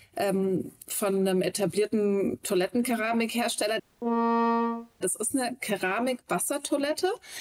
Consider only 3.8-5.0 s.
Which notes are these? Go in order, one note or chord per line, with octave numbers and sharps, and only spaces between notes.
A#3